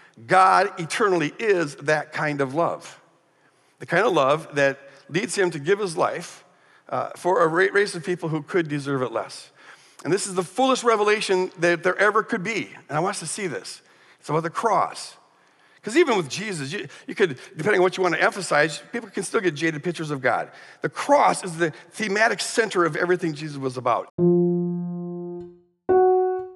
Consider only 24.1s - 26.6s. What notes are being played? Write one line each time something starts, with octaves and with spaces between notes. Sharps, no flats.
F3
F#4